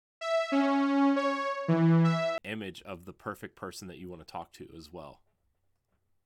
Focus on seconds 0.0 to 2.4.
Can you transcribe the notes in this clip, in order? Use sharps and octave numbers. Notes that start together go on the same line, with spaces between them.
E5
C#4
C#5
E3
E5